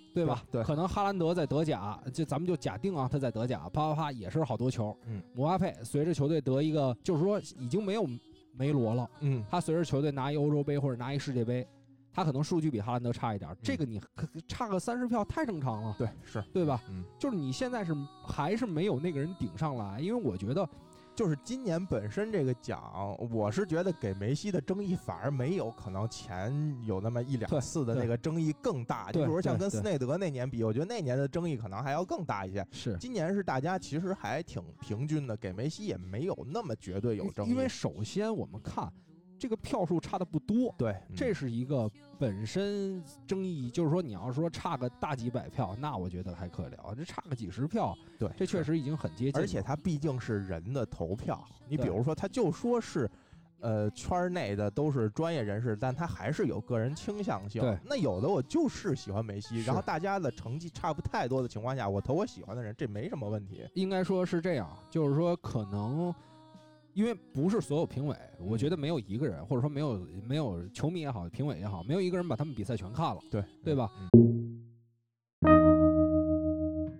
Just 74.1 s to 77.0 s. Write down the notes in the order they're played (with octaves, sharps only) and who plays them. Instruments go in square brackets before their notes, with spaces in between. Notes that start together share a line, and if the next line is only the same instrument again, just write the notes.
[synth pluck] A#2
[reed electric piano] E2 D#4 D#5